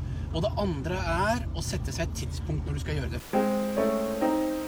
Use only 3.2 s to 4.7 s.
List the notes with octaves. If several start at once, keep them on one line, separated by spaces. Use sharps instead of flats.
G#3 C4
A3 C#4
C4 D#4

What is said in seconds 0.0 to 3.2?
Og det andre er å sette seg et tidspunkt når du skal gjøre det.